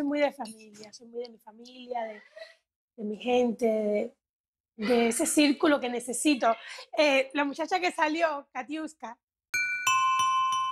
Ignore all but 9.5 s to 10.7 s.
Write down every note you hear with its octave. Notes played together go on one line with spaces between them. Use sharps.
F#6 D7
C6 E7
C6
C6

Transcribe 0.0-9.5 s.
muy de familia, soy muy de mi familia, de, de mi gente, de, de ese círculo que necesito. Eh, la muchacha que salió, Katiuska,